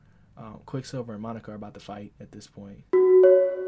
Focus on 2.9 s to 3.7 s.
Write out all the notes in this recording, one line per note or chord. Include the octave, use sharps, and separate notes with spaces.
F#4
C#5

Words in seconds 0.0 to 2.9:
um, Quicksilver and Monica are about to fight at this point.